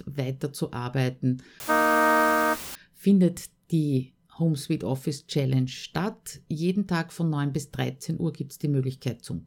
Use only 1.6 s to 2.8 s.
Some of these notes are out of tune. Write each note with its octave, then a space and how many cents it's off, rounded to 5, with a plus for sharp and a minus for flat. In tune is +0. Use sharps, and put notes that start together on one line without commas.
A#3 +0 D#4 +0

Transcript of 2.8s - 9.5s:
findet die Home Suite Office Challenge statt. Jeden Tag von 9 bis 13 Uhr gibt es die Möglichkeit zum